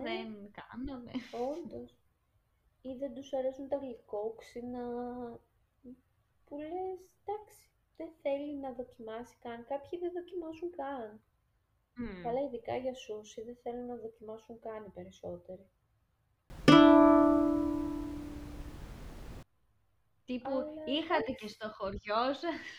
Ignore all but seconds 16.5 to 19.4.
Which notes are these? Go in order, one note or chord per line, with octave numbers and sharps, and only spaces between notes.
D4 E4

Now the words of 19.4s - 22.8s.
Τύπου Αλλά είχατε εντάξει. και στο χωριό σας.